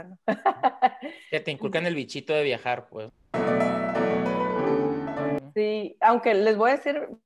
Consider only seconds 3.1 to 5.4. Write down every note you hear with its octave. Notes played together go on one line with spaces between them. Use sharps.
E2 B2 F#3 A3 E5
D5
E5
E5
E2 B2 F#3 A3 D5
C#5
B4
B4
A4
E2 D3 A3 C#4 G4
A4
E5
D3 A3 C#4 D5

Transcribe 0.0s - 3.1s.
¿no? que te inculcan el bichito de viajar, pues.